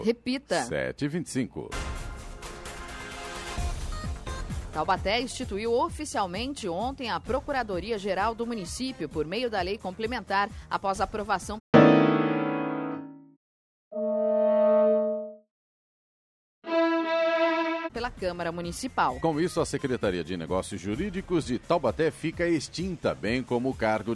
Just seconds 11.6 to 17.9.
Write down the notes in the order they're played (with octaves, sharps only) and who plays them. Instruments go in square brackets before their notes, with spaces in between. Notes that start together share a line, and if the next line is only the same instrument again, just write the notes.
[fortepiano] D#3 A3 B3 C#4 D4 E4
[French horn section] A3 D#5
[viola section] E4
E4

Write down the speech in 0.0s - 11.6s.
Repita. 7h25. Taubaté instituiu oficialmente ontem a Procuradoria-Geral do município por meio da lei complementar após aprovação